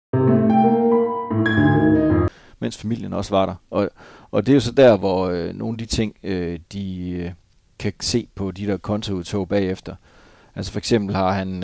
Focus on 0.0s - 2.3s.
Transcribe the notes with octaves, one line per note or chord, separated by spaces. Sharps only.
C3
A3
G5
A#3
B5
A2
G#6
D2
D#3
D#4
F2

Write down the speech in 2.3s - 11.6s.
mens familien også var der. Og, og det er jo så der, hvor øh, nogle af de ting, øh, de øh, kan se på de der kontoudtog bagefter. Altså for eksempel har han...